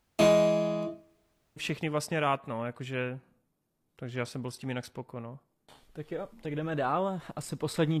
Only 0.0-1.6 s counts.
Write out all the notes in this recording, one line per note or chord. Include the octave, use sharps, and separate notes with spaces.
E3 G#3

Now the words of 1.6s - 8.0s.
všechny vlastně rád, no, jakože, takže já jsem byl s tím jinak spoko, no. Tak jo, tak jdeme dál. Asi poslední